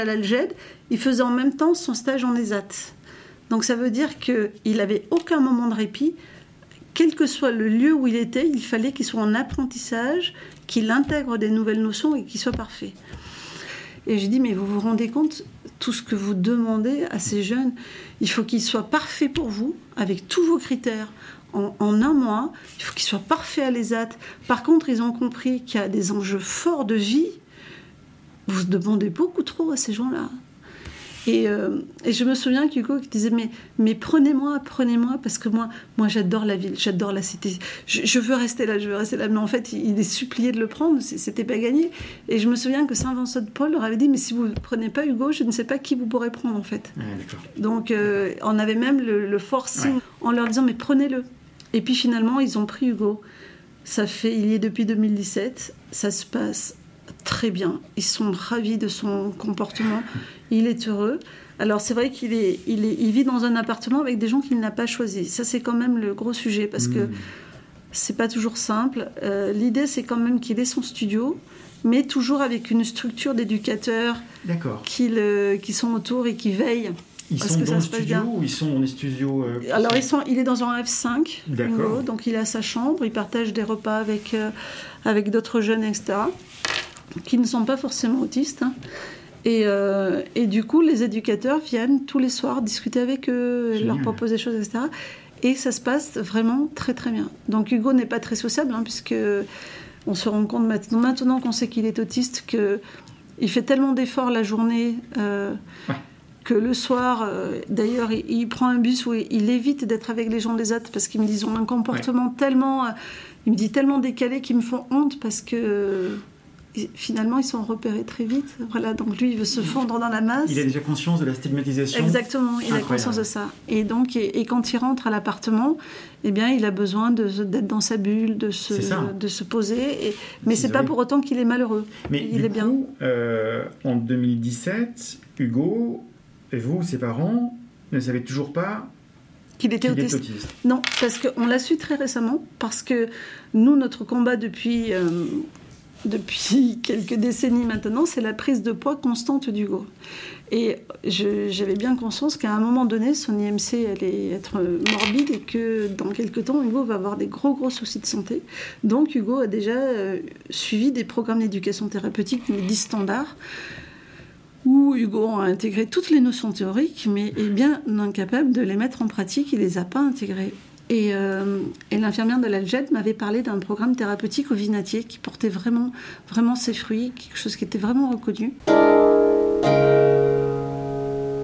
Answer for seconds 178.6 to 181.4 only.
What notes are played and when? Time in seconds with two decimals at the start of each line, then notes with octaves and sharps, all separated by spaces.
178.67 G#3 D4 E4 A#4
179.63 C#3 G#3 A#4 G5